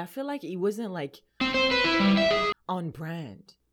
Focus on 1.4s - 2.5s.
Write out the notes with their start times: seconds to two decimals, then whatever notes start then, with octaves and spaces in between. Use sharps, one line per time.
1.41 C4
1.54 C5
1.71 B4
1.84 E4
2.00 G3
2.17 E5
2.31 G#4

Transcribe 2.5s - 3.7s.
on brand.